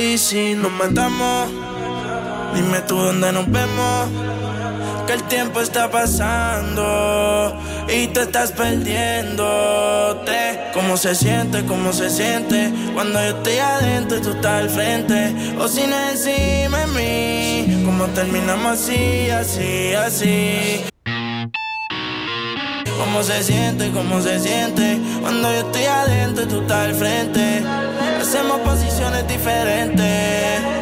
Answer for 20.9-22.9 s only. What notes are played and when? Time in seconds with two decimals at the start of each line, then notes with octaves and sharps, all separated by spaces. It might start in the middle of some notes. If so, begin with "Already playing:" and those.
21.07 A#2
21.55 A5
21.91 D#4 F#4
22.27 F4 A#4
22.57 C#4 D4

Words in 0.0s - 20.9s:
Y si nos matamos, dime tú dónde nos vemos. Que el tiempo está pasando y tú estás perdiéndote. ¿Cómo se siente? ¿Cómo se siente? Cuando yo estoy adentro y tú estás al frente. O sin encima de mí. ¿Cómo terminamos así, así, así?